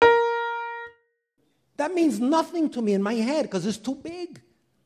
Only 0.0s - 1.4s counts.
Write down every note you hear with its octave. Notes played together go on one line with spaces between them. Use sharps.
A#4